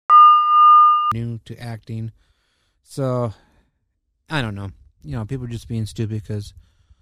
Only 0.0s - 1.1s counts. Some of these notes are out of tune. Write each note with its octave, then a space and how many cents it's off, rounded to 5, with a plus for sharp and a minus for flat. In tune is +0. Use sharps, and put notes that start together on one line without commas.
D#6 -45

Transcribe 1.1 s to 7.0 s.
new to acting. So I don't know. You know, people are just being stupid because,